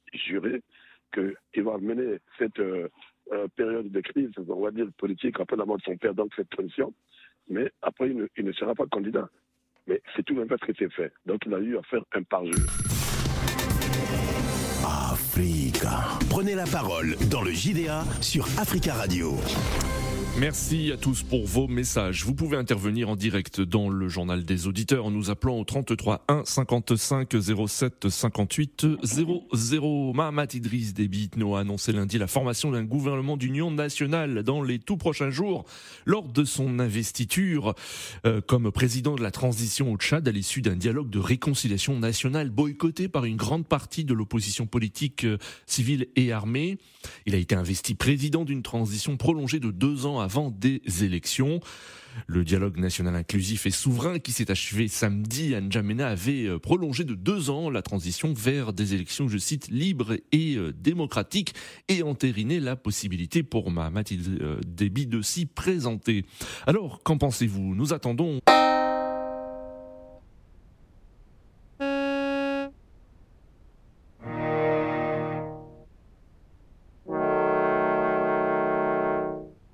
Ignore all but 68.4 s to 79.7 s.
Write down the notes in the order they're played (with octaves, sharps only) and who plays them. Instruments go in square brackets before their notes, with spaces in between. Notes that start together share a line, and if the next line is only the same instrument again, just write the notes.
[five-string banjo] C4 D#4
[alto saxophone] C#4
[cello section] A#2 D#3
[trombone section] D#3 F#3 A3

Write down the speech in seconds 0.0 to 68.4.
juré qu'il va mener cette euh, euh, période de crise, on va dire politique, après la mort de son père, donc cette transition. Mais après, il ne, sera pas candidat. Mais c'est tout l'inverse qui s'est fait. Donc il a eu à faire un parjure. Africa. Prenez la parole dans le JDA sur Africa Radio. Merci à tous pour vos messages. Vous pouvez intervenir en direct dans le journal des auditeurs en nous appelant au 33 1 55 07 58 00. Mahamat Idriss Déby a annoncé lundi la formation d'un gouvernement d'union nationale dans les tout prochains jours lors de son investiture euh, comme président de la transition au Tchad à l'issue d'un dialogue de réconciliation nationale boycotté par une grande partie de l'opposition politique euh, civile et armée. Il a été investi président d'une transition prolongée de deux ans avant des élections. Le dialogue national inclusif et souverain qui s'est achevé samedi à N'Djamena avait euh, prolongé de deux ans la transition vers des élections, je cite, libres et euh, démocratiques et entériné la possibilité pour Mahamat euh, Déby de s'y présenter. Alors, qu'en pensez-vous? Nous attendons